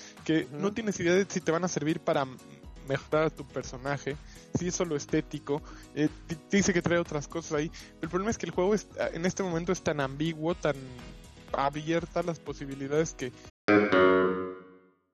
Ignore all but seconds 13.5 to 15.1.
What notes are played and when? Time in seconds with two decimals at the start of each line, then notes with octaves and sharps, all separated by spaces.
13.68 G#2
13.92 F#2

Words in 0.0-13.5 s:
que no tienes idea de si te van a servir para mejorar a tu personaje, si es solo estético, eh, di- dice que trae otras cosas ahí. El problema es que el juego es- en este momento es tan ambiguo, tan abierta las posibilidades que,